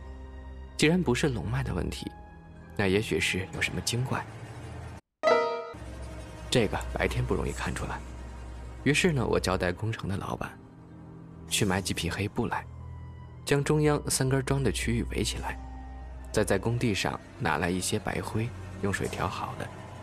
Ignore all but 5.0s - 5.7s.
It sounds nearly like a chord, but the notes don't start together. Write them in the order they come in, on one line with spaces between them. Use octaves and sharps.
D#5 E5 A#4